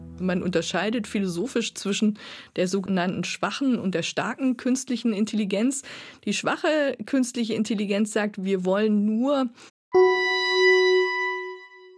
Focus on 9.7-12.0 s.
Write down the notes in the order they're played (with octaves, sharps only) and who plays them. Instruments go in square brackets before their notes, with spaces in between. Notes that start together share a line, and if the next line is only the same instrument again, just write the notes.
[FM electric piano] F#4 [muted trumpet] B5